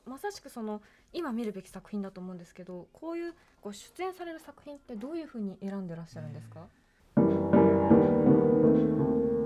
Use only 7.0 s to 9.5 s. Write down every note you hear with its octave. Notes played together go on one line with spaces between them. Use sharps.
F#2 E3 G3
F#2 E3 G3
D#2 D#3 G3 B3
D#2 D#3 G3 B3
D#2 D#3 A3 C4
D#2 D#3 A3 C4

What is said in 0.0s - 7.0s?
まさしくその今見るべき作品だと思うんですけどこういうご出演される作品ってどういうふうに選んでらっしゃるんですか、